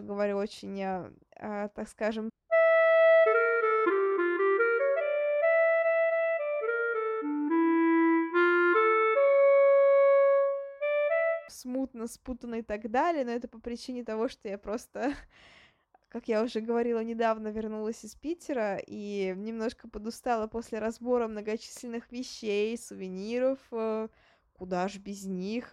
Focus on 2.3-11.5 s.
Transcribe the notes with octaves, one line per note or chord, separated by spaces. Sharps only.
E5
A4
A#4
A4
F4
G4
F4
G4
A#4
C#5
E5
D5
E5
E5
E5
D5
A4
A#4
A4
D4
E4
F4
A4
C#5
D5
E5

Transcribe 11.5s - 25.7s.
смутно, спутанно и так далее, но это по причине того, что я просто как я уже говорила, недавно вернулась из Питера и немножко подустала после разбора многочисленных вещей, сувениров. Э, куда ж без них?